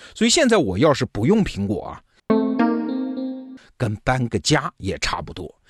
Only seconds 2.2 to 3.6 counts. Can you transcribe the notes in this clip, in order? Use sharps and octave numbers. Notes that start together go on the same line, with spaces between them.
A3 C4
A#3 D#4
C4
C4